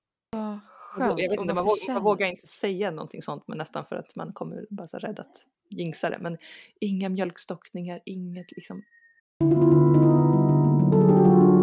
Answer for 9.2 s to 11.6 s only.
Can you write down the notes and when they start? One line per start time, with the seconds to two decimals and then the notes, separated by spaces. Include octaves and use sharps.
9.41 D3 E4
9.51 F4
9.56 B3
9.62 E4
9.72 D3
9.87 B3
9.94 D#4
10.02 B3 E4
10.18 D3
10.33 G3
10.49 D3
10.64 A#3
10.80 F#3
10.92 F#3 A4
11.01 G#4
11.09 D4 G4
11.17 F#4
11.25 F#3 F4
11.41 D4